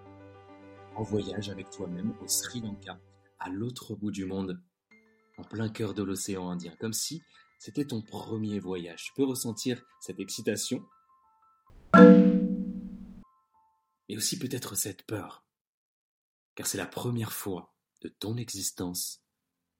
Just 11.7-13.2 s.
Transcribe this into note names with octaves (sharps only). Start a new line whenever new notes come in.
F#3 G3 A#3 D4 B4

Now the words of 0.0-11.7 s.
en voyage avec toi-même au Sri Lanka, à l'autre bout du monde, en plein cœur de l'océan Indien, comme si c'était ton premier voyage. Tu peux ressentir cette excitation,